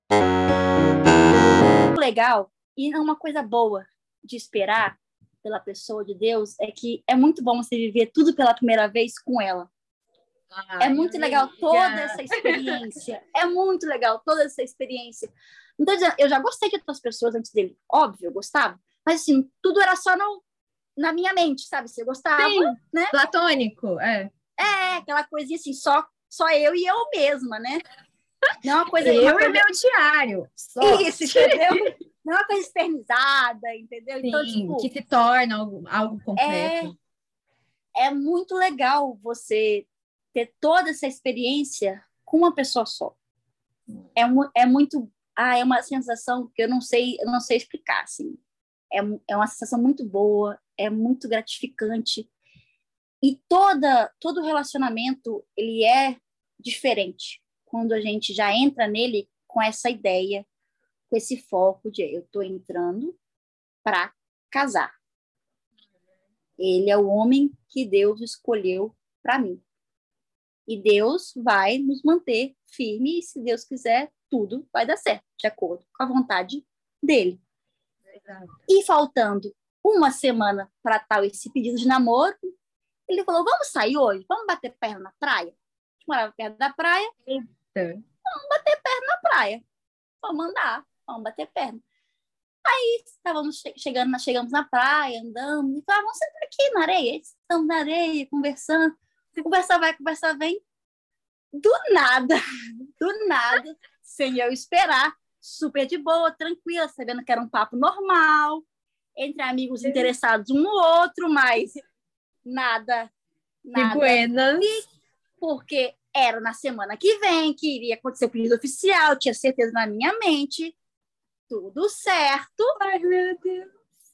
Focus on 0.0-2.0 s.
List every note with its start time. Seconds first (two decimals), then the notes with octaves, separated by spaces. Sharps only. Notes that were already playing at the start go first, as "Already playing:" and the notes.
0.11 G#2
0.20 F#2 F#3
0.48 C#4
0.76 D#3
1.05 E2 E3
1.33 F#2 A#3
1.61 G#2 C#3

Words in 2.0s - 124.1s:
legal e é uma coisa boa de esperar pela pessoa de Deus é que é muito bom você viver tudo pela primeira vez com ela. Ai, é muito legal toda essa experiência. É muito legal toda essa experiência. Então, eu já gostei de outras pessoas antes dele. Óbvio, eu gostava. Mas, assim, tudo era só no, na minha mente, sabe? Se eu gostava, Sim, né? Platônico, é. É, aquela coisinha assim, só, só eu e eu mesma, né? Não é uma coisa... eu e meu diário. Só. Isso, entendeu? Não é uma coisa externizada, entendeu? Então, Sim, então, tipo... que se torna algo, algo concreto. É, é muito legal você ter toda essa experiência com uma pessoa só. É, é muito... Ah, é uma sensação que eu não sei, eu não sei explicar, assim é, é uma sensação muito boa, é muito gratificante. E toda, todo relacionamento, ele é diferente quando a gente já entra nele com essa ideia, com esse foco de eu estou entrando para casar. Ele é o homem que Deus escolheu para mim. E Deus vai nos manter firme e se Deus quiser, tudo vai dar certo, de acordo com a vontade dele. E faltando uma semana para tal esse pedido de namoro, ele falou: Vamos sair hoje? Vamos bater perna na praia? A gente morava perto da praia. Eita. Vamos bater perna na praia. Vamos andar, vamos bater perna. Aí estávamos chegando, chegamos na praia, andando, e falamos, vamos sentar aqui na areia. Estamos na areia, conversando. Conversa vai, conversa vem. Do nada, do nada, sem eu esperar, super de boa, tranquila, sabendo que era um papo normal, entre amigos interessados um no outro, mas nada. nada de buenas. Porque era na semana que vem que iria acontecer o pedido oficial, tinha certeza na minha mente. Tudo certo. Ai, meu Deus.